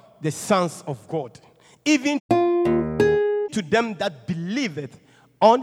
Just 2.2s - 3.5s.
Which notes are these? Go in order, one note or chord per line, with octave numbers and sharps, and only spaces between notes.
F4
D#2
G#4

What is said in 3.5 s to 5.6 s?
to them that believeth on